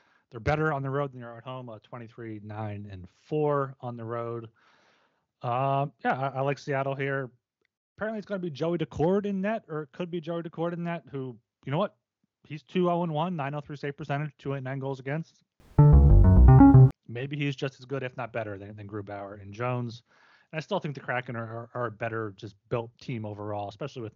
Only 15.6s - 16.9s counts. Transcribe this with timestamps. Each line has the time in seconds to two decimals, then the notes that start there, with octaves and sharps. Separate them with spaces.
15.79 D3
15.93 C#2
16.09 G1
16.24 F#2
16.36 B1
16.48 C3
16.60 C#4
16.74 C3